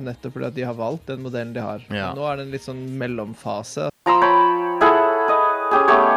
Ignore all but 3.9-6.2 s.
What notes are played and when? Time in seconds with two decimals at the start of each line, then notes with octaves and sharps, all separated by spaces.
4.06 F3 A#5 C6 E6
4.22 C#5 G5 A5 B5
4.81 E4 G#4 A4 F#5
5.28 B4 D#5
5.71 C#4 G4 G#4
5.88 A3 B3 G4 C#5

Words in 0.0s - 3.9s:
nettopp fordi at de har valgt den modellen de har. Ja. Nå er det en litt sånn mellomfase,